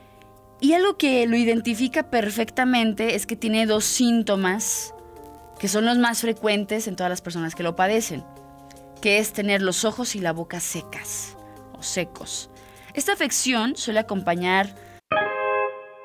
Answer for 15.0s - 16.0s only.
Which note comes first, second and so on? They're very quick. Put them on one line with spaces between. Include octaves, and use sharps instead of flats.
D#5 G#5 G#4 C5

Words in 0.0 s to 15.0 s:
Y algo que lo identifica perfectamente es que tiene dos síntomas que son los más frecuentes en todas las personas que lo padecen, que es tener los ojos y la boca secas o secos. Esta afección suele acompañar